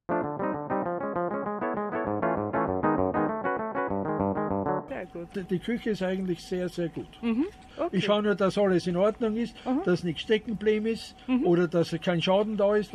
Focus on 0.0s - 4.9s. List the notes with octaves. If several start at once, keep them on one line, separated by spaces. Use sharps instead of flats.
F3 A3 D4 F4
D3
G3 C4 D#4
D3
G3 C4 D#4
F3
G#3 C#4
F3
G#3 C#4
G#3
B3 E4 A4 C#5
G#3
B3 E4 A4 C#5
G#2
E3 A3 C#4 F4
G#2
E3 A3 C#4 F4
F#2
D#3 G#3 B3 D#4
F#2
D#3 G#3 B3 D#4
A3
C#4 F#4 B4
A3
C#4 F#4 B4
G2
D#3 G#3
G2
D#3 G#3
G2
D3 F#3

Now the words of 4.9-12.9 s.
Sehr gut. Die, die, Küche ist eigentlich sehr, sehr gut. Mhm. Okay. Ich schaue nur, dass alles in Ordnung ist, mhm. dass nichts stecken geblieben ist mhm. oder dass kein Schaden da ist.